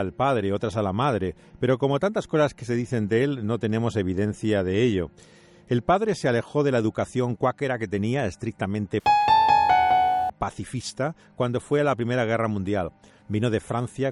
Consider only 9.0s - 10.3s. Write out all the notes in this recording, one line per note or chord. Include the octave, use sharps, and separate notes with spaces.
G#5
A5
G#5
F#5
F#5